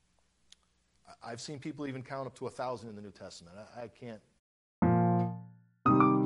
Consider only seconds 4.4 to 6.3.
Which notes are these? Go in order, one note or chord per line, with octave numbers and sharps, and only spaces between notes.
A#2 F3
C3 D#3 G3 D#6
D6